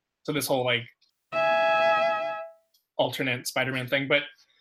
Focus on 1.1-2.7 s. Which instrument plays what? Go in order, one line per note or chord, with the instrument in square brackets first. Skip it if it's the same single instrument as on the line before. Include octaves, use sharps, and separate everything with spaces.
[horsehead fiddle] E5 G#5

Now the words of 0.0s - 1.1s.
so this whole like